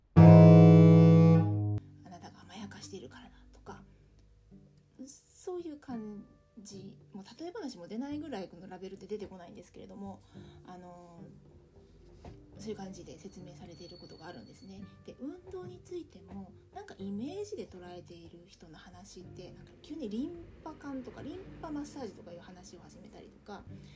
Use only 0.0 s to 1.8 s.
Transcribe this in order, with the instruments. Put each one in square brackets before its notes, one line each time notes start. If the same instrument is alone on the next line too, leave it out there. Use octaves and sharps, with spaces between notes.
[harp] G#2 [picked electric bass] E3